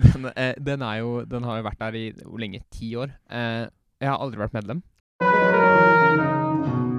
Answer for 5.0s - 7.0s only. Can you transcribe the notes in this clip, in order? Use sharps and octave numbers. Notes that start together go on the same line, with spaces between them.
F#3 B4
G#3
F#3
G#3 A#4
F#3
E3
E3
C#3
D#3
C#3 D#4
D#3
C#3
B2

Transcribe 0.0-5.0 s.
Den, uh, den, er jo, den har jo vært der i hvor lenge? Ti år. Uh, jeg har aldri vært medlem,